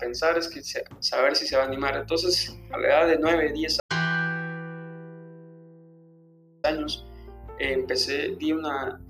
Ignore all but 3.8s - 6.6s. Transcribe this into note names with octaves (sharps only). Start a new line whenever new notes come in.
E3 F#4 G4 C6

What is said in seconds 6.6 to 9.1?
años, empecé, di una